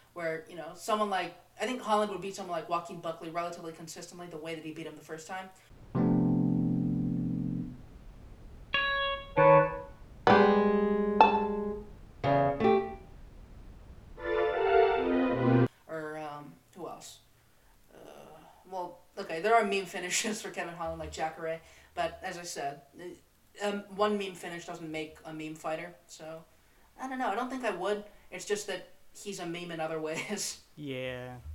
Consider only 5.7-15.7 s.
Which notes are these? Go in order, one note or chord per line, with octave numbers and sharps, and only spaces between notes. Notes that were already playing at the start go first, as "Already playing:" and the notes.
C3 F3 A3 B3 C4 D4
C#5
D#3 B4 C#5 A5
G3 G#3 B3 G4
A5
E2 C#3
A3 G4
F4 A4 B4 D5 F5 A6
G4 A4 A#4 F5 F#5 A5
C4 F4 B4 D#5
B2 A#3 C4 F4 G4 B4